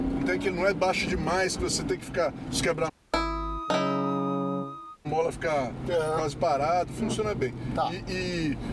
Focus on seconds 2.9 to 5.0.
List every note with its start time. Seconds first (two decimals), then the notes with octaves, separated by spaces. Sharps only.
3.14 G#1 E4 D#6
3.70 C#3 F#3 D#4 E4